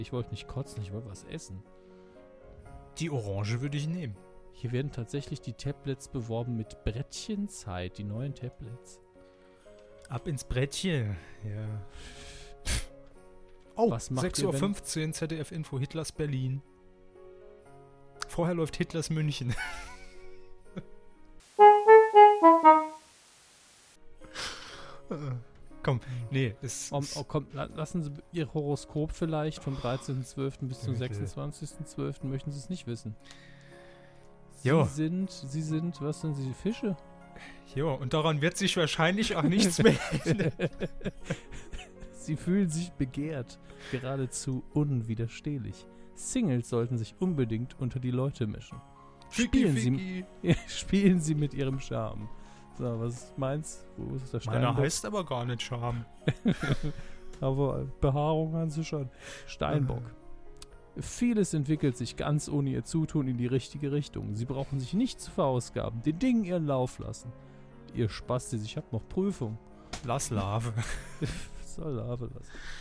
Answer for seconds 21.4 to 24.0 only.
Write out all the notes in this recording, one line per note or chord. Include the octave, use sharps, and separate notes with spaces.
G#4
A4
G#4
E4
D#4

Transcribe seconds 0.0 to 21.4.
Ich wollte nicht kotzen, ich wollte was essen. Die Orange würde ich nehmen. Hier werden tatsächlich die Tablets beworben mit Brettchenzeit, die neuen Tablets. Ab ins Brettchen. Ja. Oh, Was macht 6.15 Uhr ZDF Info Hitlers Berlin. Vorher läuft Hitlers München.